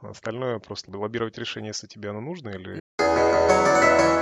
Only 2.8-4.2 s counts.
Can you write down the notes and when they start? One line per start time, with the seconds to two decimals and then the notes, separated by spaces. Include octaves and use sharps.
2.99 E2 G#4
3.16 B2
3.33 E2
3.49 F#3 C#5
3.65 E2 D5
3.75 F#5
3.82 B2 E5
3.99 E3 C#5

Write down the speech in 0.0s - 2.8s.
Остальное просто лоббировать решение, если тебе оно нужно или...